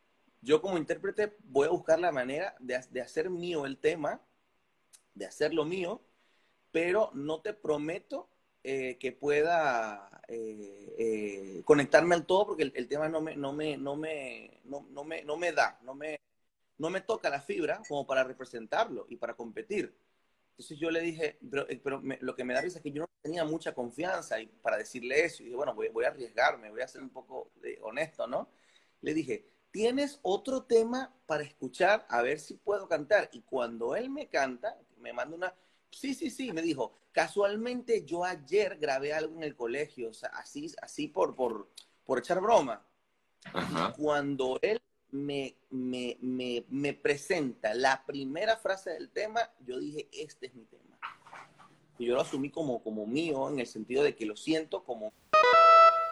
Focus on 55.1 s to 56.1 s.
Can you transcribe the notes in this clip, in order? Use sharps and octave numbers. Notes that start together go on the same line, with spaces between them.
D#5
B4
E5